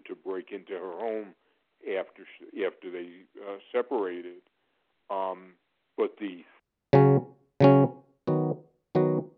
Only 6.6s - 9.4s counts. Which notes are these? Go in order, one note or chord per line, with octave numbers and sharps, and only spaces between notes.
C#3 F#3 C#4
C#3 F#3 C#4
D#3 F#3 B3 F#4
D#3 F#3 B3 F#4